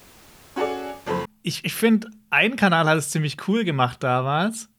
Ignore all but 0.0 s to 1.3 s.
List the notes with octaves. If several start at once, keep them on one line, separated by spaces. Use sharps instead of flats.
C#4 F#4 G#4 A4 D5
F#1 F2 A4 C5 B5